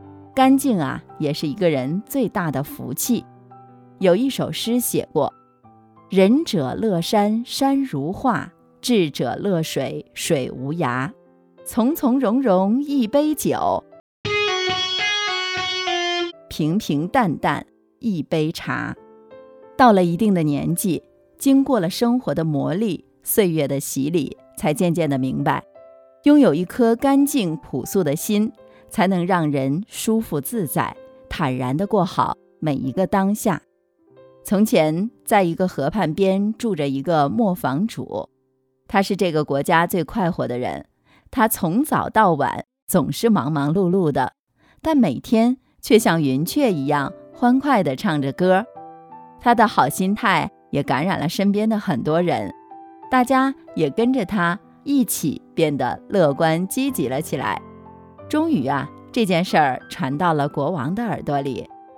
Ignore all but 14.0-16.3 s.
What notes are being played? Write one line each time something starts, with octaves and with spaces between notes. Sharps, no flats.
G#4
F#4
F#4
G#4
F#4
F#4
F4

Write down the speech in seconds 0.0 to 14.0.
干净啊，也是一个人最大的福气。有一首诗写过：“仁者乐山山如画，智者乐水水无涯。从从容容一杯酒，